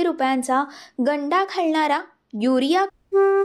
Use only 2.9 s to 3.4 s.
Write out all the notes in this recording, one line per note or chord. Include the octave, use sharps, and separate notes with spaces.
G4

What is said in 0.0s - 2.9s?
रुपयांचा गंडा घालणारा युरिया